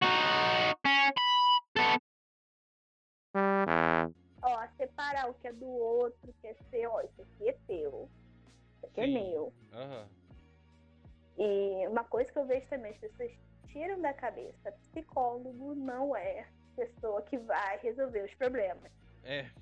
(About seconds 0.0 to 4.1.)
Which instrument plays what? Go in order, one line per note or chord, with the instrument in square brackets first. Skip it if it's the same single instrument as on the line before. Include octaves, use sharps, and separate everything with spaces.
[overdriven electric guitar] D#4 F#4
C#4
B5
B3 A4
[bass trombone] G3
E2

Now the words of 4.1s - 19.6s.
Ó, separar o que é do outro, o que é seu. Ó, isso aqui é teu. Isso aqui é Sim. meu. Aham. E uma coisa que eu vejo também, as pessoas tiram da cabeça, psicólogo não é pessoa que vai resolver os problemas. É.